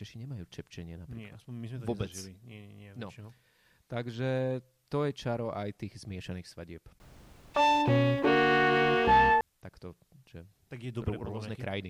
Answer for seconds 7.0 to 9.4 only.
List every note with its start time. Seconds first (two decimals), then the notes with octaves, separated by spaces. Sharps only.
7.56 D4 A5
7.87 B2 C#4
8.24 D3 A#3 F#4
9.07 C2 A5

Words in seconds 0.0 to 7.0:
Češi nemajú čepčenie Nie, napríklad. aspoň my sme to Vôbec. nezažili. Nie, nie, nie. No. väčšinou. Takže to je čaro aj tých zmiešaných svadieb.